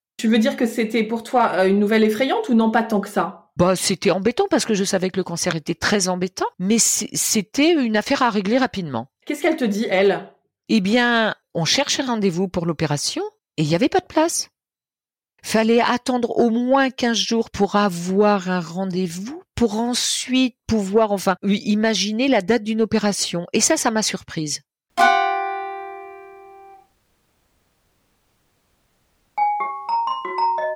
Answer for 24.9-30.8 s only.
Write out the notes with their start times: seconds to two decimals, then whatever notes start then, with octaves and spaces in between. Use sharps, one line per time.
24.97 F4 G4 F#5
29.38 G#5
29.60 G4
29.89 A#5
30.07 C6
30.25 F#4
30.38 A#5
30.58 D#5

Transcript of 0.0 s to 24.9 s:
Tu veux dire que c'était pour toi une nouvelle effrayante ou non pas tant que ça? Bah, c'était embêtant parce que je savais que le cancer était très embêtant, mais c'était une affaire à régler rapidement. Qu'est-ce qu'elle te dit, elle? Eh bien, on cherche un rendez-vous pour l'opération et il n'y avait pas de place. Fallait attendre au moins 15 jours pour avoir un rendez-vous, pour ensuite pouvoir, enfin, imaginer la date d'une opération. Et ça, ça m'a surprise.